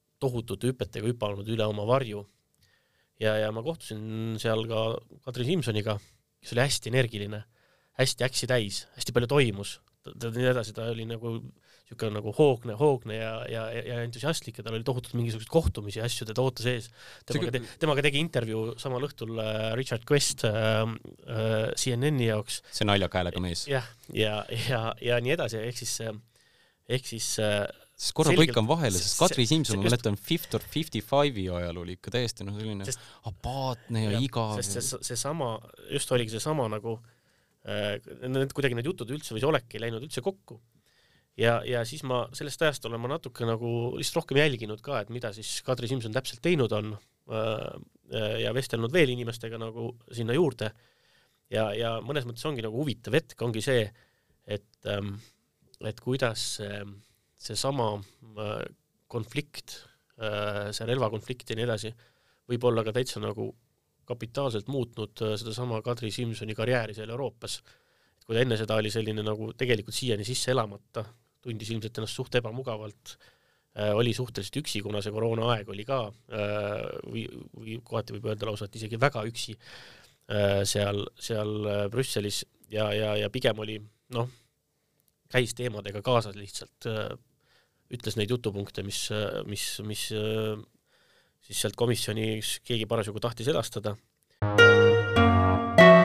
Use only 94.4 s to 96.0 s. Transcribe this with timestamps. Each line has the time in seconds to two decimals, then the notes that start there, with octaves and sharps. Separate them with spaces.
94.42 G#2
94.58 A#4
95.16 F#2 A#3
95.78 F3 F#4 E5